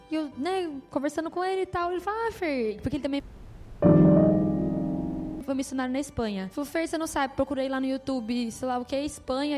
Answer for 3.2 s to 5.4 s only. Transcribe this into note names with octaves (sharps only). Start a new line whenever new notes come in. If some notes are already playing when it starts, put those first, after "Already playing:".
F2 D#3 G3 D5
D5
D#5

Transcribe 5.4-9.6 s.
foi missionário na Espanha. Falou, Fer, você não sabe, procurei lá no YouTube, sei lá o que é Espanha,